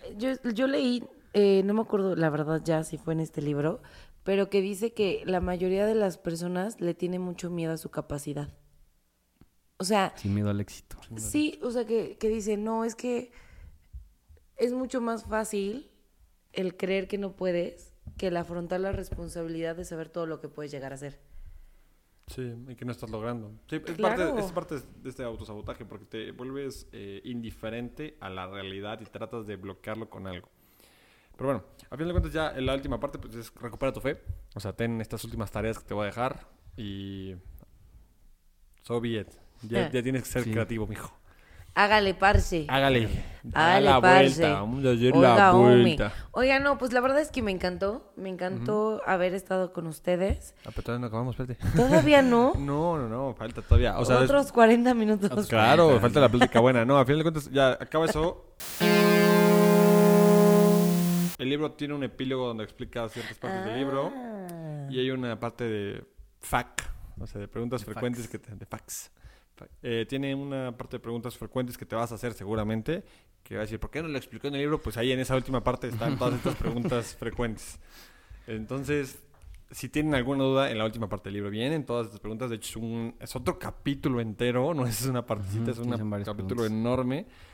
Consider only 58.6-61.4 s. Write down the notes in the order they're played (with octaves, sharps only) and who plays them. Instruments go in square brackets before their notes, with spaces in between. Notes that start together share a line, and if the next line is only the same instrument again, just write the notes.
[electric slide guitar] F3 [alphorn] G#3